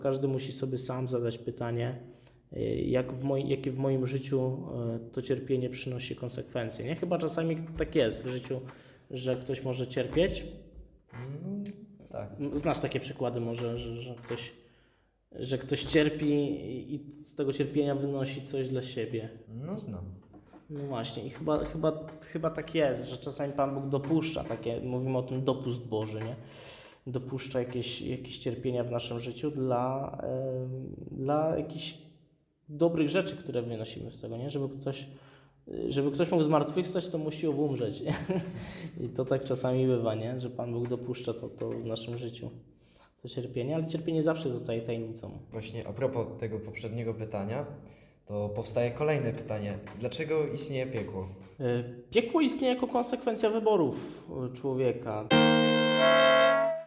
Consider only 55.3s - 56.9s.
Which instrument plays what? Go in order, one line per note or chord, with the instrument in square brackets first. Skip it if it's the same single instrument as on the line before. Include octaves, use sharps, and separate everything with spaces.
[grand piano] D#3 A#3 [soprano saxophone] C5
[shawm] C#4 [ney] E5